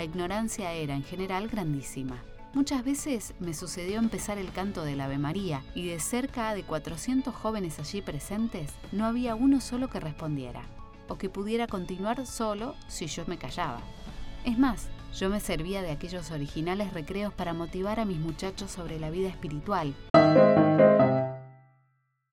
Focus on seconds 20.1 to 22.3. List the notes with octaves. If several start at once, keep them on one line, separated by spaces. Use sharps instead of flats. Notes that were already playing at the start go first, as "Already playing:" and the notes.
D#3 E5
G#3 C4
D#3
G#3 C4
C3 E5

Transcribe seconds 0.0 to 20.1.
ignorancia era en general grandísima. Muchas veces me sucedió empezar el canto del Ave María y de cerca de 400 jóvenes allí presentes no había uno solo que respondiera o que pudiera continuar solo si yo me callaba. Es más, yo me servía de aquellos originales recreos para motivar a mis muchachos sobre la vida espiritual